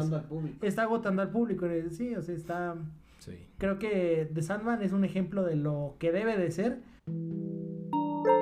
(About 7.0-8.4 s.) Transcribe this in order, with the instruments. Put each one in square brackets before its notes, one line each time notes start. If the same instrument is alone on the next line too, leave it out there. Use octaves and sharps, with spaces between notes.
[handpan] E3 G#3
G3
[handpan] D4 [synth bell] A#5
[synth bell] A4 C5 A#5